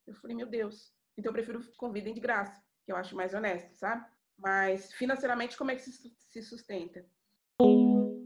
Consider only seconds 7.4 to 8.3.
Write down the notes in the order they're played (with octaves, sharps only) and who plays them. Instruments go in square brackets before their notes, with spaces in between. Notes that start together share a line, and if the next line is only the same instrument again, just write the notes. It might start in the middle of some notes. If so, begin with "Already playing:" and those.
[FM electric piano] G#3 B3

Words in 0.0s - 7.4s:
Eu falei, meu Deus. Então eu prefiro que convidem de graça, que eu acho mais honesto, sabe? Mas financeiramente, como é que se sustenta?